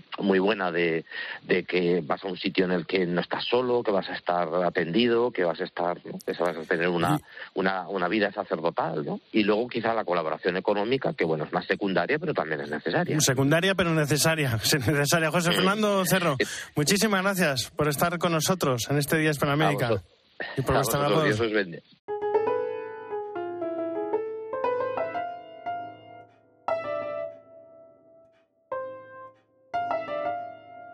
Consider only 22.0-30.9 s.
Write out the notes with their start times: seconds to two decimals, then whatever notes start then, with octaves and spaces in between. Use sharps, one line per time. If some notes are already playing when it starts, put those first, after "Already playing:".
22.08 G#4
22.22 G#4
22.34 A4
22.47 B4
23.11 G#4
23.35 F4
23.61 E4
23.78 E4
23.95 G#4
24.13 A4
24.53 C5
24.64 B4
24.80 C5
24.97 E5
25.14 F5
25.66 F5
26.68 E5
26.84 D5
27.02 D5
28.72 C5
29.74 F5
29.91 E5
30.08 D5
30.25 F5